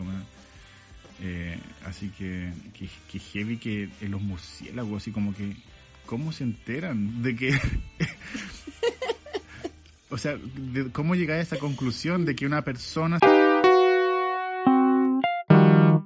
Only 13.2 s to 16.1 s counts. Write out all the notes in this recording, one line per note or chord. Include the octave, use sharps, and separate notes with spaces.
D#4 G4 B4 F5 G#5
F#4
C4
F5
D#3 F3 G3 F#4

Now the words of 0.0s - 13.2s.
come. Eh, así que, que, que heavy que los murciélagos, así como que, ¿cómo se enteran de que... O sea, de- ¿cómo llegáis a esa conclusión de que una persona